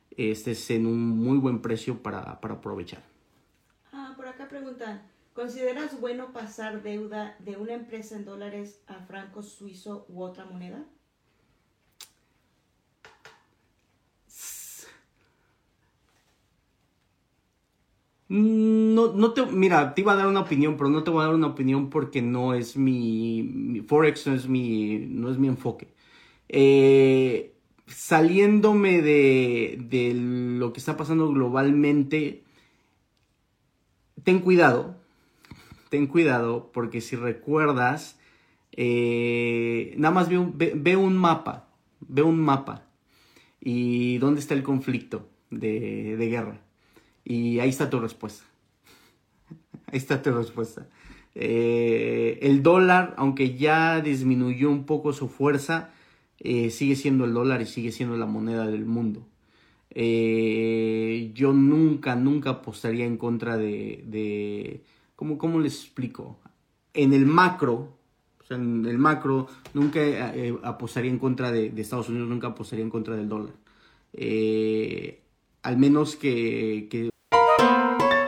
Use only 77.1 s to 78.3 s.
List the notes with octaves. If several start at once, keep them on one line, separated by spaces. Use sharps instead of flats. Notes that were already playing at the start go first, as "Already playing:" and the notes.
A#4 F5 B5
D#5
A#3 B3 A4 C5
A4 C#5 B5
A6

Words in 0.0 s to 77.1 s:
estés en un muy buen precio para, para aprovechar. Acá preguntan, ¿consideras bueno pasar deuda de una empresa en dólares a franco suizo u otra moneda? No, no te, mira, te iba a dar una opinión, pero no te voy a dar una opinión porque no es mi, Forex no es mi, no es mi enfoque. Eh, saliéndome de, de, lo que está pasando globalmente, ten cuidado, ten cuidado, porque si recuerdas, eh, nada más ve un, ve un, mapa, ve un mapa, y dónde está el conflicto de, de guerra. Y ahí está tu respuesta. Ahí está tu respuesta. Eh, el dólar, aunque ya disminuyó un poco su fuerza, eh, sigue siendo el dólar y sigue siendo la moneda del mundo. Eh, yo nunca, nunca apostaría en contra de, de ¿cómo, ¿cómo, les explico? En el macro, en el macro, nunca apostaría en contra de, Estados Unidos, nunca apostaría en contra del dólar al menos que,